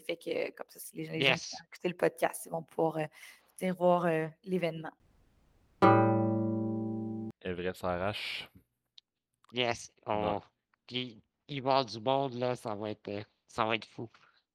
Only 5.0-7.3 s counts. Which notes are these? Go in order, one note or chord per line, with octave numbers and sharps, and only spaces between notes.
A2 G3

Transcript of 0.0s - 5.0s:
Fait que comme ça, si les gens, qui ont écouté le podcast, ils vont pouvoir euh, voir l'événement.